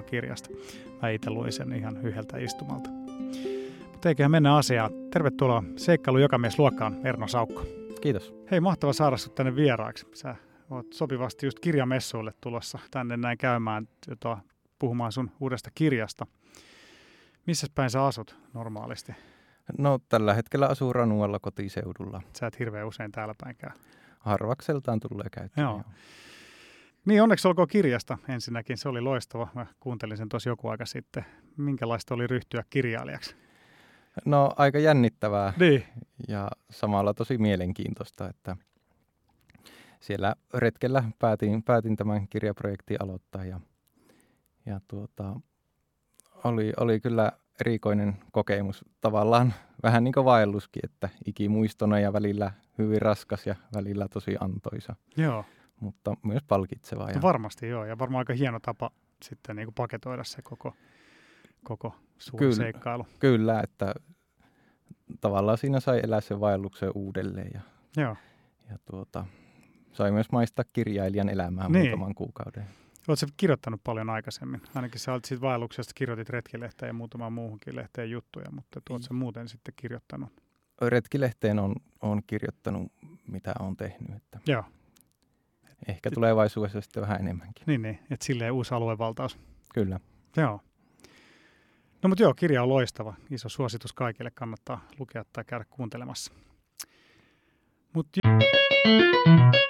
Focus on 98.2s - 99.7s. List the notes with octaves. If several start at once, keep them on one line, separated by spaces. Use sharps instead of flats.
A2
C#5
C#5
C#5
A3
F4
B4
E3
B2
C#5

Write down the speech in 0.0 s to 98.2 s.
kirjasta. Mä itse luin sen ihan yhdeltä istumalta. Mutta eiköhän mennä asiaan. Tervetuloa Seikkailu joka mies luokkaan, Erno Saukko. Kiitos. Hei, mahtava saada sinut tänne vieraaksi. Sä oot sopivasti just kirjamessuille tulossa tänne näin käymään jota, puhumaan sun uudesta kirjasta. Missä päin sä asut normaalisti? No tällä hetkellä asuu Ranualla kotiseudulla. Sä et hirveän usein täällä päin käy. Harvakseltaan tulee käyttöön. Joo. Niin, onneksi olkoon kirjasta ensinnäkin. Se oli loistava. Mä kuuntelin sen tosi joku aika sitten. Minkälaista oli ryhtyä kirjailijaksi? No aika jännittävää Niin. ja samalla tosi mielenkiintoista, että siellä retkellä päätin, päätin tämän kirjaprojektin aloittaa ja, ja tuota, oli, oli kyllä erikoinen kokemus. Tavallaan vähän niin kuin vaelluskin, että ikimuistona ja välillä hyvin raskas ja välillä tosi antoisa, Joo, mutta myös palkitseva. Ja no varmasti joo. Ja varmaan aika hieno tapa sitten niin kuin paketoida se koko, koko suuri Kyllä. seikkailu. Kyllä, että tavallaan siinä sai elää sen vaelluksen uudelleen ja, Joo. ja tuota, sai myös maistaa kirjailijan elämää Niin. muutaman kuukauden. Oletko kirjoittanut paljon aikaisemmin? Ainakin sä olet siitä vaelluksesta, kirjoitit retkilehteen ja muutamaan muuhunkin lehteen juttuja, mutta oletko muuten sitten kirjoittanut? Retkilehteen on, on kirjoittanut, mitä on tehnyt. Että Joo, ehkä tulevaisuudessa sitten vähän enemmänkin. niin, niin että silleen uusi aluevaltaus. Kyllä. Joo. No mutta joo, kirja on loistava. Iso suositus kaikille, kannattaa lukea tai käydä kuuntelemassa. Mutta